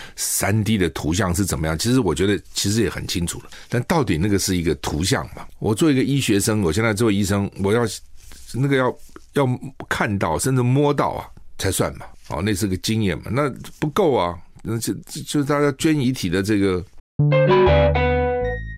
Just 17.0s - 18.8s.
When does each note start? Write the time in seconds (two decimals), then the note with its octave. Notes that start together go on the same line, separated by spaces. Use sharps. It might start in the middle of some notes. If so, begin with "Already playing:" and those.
17.19 D3
17.32 C5
17.47 G3 F#4 B5
17.66 D#2 D3 B4 D5 G#5
17.95 B4 F#5
18.41 A1 A#6